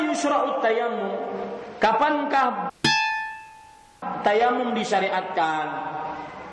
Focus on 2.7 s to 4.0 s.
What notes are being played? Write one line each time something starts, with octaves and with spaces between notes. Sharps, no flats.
G#5 A5